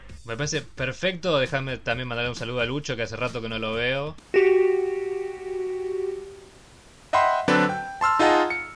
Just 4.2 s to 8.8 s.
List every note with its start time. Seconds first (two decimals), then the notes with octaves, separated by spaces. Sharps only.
4.34 F#4 G4
7.13 D#5 E5 F#5 G5 B5 C6
7.48 D3 F#3 C4 D4 A4 B4
7.69 G5
8.01 A5 C6 E6 F6
8.19 D#4 F4 G#4 D#5 F#5 A5
8.50 C#7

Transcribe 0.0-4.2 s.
Me parece perfecto. Déjame también mandarle un saludo a Lucho, que hace rato que no lo veo.